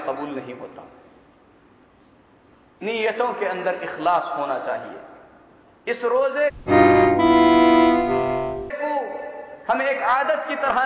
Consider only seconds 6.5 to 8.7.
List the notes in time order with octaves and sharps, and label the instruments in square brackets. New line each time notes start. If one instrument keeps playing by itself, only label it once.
[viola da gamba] G2 D#4 F4 [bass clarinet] B2
[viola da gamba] B3 F4 [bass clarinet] E4
[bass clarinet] C3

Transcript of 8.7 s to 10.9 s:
को हम एक आदत की तरह